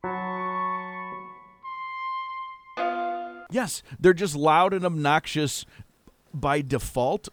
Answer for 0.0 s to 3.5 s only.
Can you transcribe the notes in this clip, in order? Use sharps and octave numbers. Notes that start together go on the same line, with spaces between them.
F#3 A5 B5 C#6
C6
B3 F4 F5